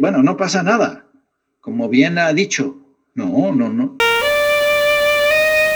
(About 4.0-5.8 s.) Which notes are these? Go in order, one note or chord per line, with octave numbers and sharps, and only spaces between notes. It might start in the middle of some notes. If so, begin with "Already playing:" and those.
Already playing: A#4
D5
D#5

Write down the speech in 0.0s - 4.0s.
bueno, no pasa nada, como bien ha dicho. No, no, no,